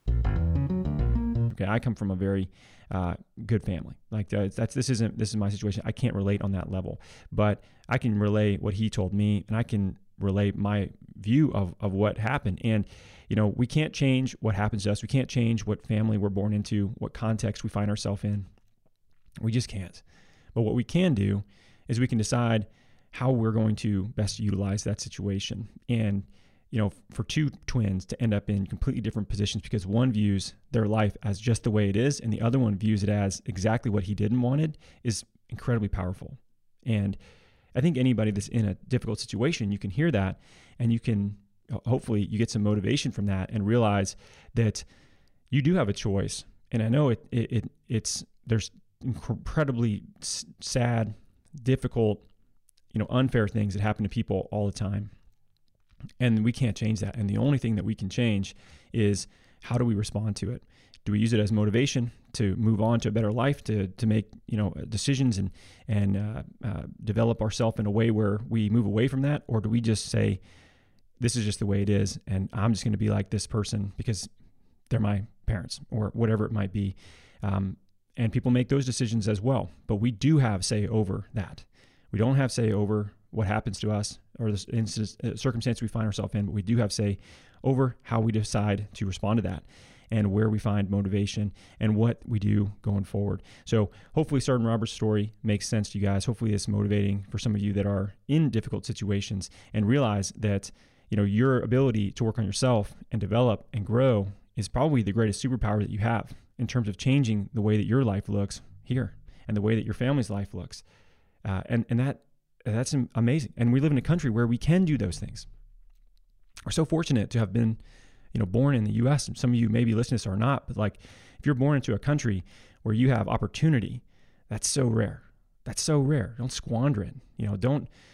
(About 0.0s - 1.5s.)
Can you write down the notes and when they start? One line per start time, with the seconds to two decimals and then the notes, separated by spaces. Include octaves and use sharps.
0.08 A#1
0.24 G1
0.36 E2
0.55 C#3
0.70 F#3
0.85 D2
0.99 A#1
1.15 A#3
1.35 A#2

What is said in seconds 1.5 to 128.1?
Okay, I come from a very uh, good family. Like uh, that's this isn't this is my situation. I can't relate on that level, but I can relay what he told me, and I can relay my view of, of what happened. And, you know, we can't change what happens to us. We can't change what family we're born into, what context we find ourselves in. We just can't. But what we can do is we can decide how we're going to best utilize that situation. And, you know, for two twins to end up in completely different positions because one views their life as just the way it is and the other one views it as exactly what he didn't wanted is incredibly powerful. And I think anybody that's in a difficult situation, you can hear that and you can uh, hopefully you get some motivation from that and realize that you do have a choice. And I know it, it, it it's there's incredibly sad, difficult, you know, unfair things that happen to people all the time. And we can't change that. And the only thing that we can change is how do we respond to it? Do we use it as motivation to move on to a better life, to, to make you know decisions and and uh, uh, develop ourselves in a way where we move away from that, or do we just say, this is just the way it is, and I'm just going to be like this person because they're my parents or whatever it might be. Um, and people make those decisions as well. But we do have say over that. We don't have say over what happens to us or the uh, circumstance we find ourselves in, but we do have say over how we decide to respond to that and where we find motivation and what we do going forward. So hopefully Sergeant Robert's story makes sense to you guys. Hopefully it's motivating for some of you that are in difficult situations and realize that you know your ability to work on yourself and develop and grow is probably the greatest superpower that you have in terms of changing the way that your life looks here and the way that your family's life looks. Uh, and, and that that's amazing. And we live in a country where we can do those things. We're so fortunate to have been, you know, born in the U.S. Some of you maybe listen to this or not, but like if you're born into a country where you have opportunity, that's so rare. That's so rare. Don't squander it. You know, don't